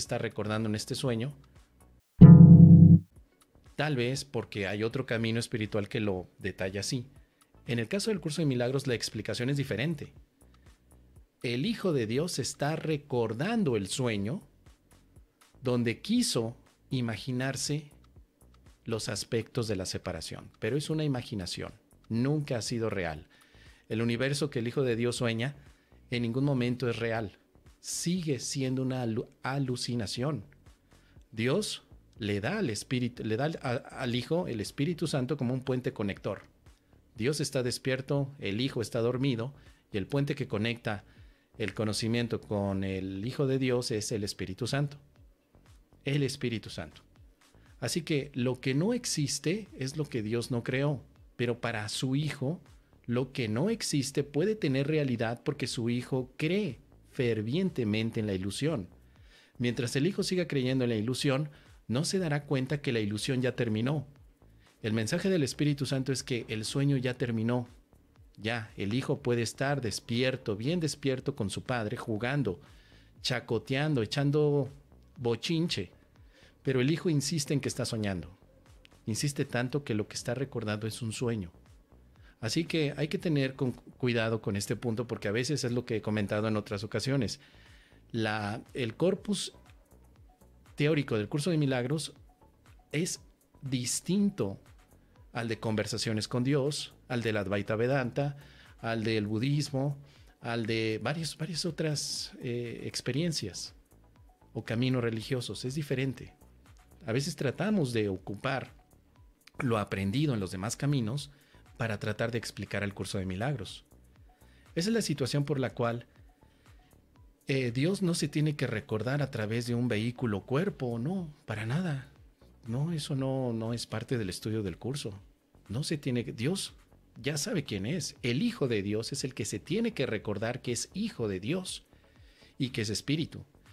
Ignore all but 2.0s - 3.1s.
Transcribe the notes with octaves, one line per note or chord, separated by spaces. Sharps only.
G2 C#3 E3 F3